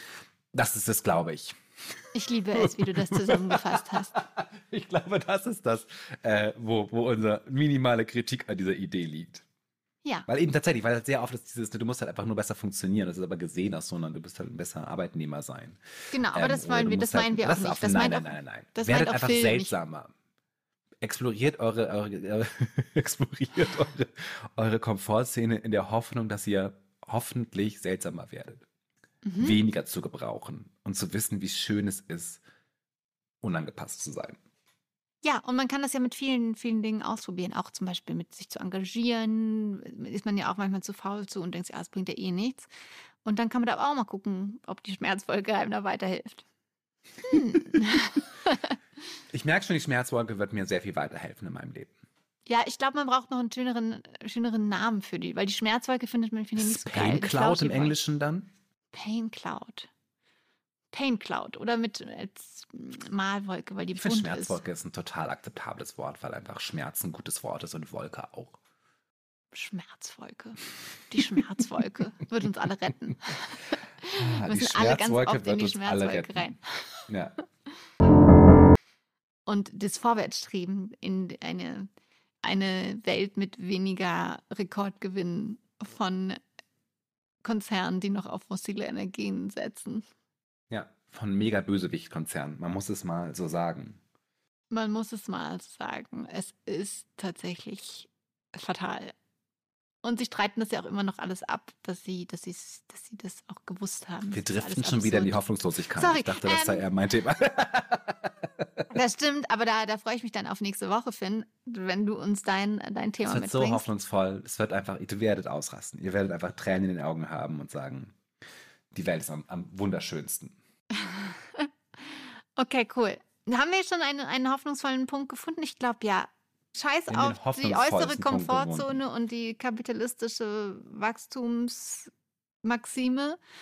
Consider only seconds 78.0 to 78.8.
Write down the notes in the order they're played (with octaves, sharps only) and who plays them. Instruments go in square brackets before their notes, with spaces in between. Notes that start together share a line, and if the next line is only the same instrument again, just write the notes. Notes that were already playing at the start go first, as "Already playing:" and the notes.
Already playing: [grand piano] F1
D3
F1
F1